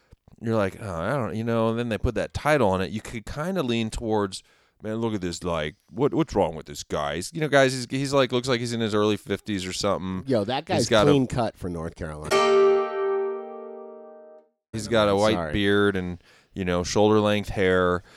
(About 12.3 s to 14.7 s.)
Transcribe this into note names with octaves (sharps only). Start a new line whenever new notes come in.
A#3 D#4 G4 A4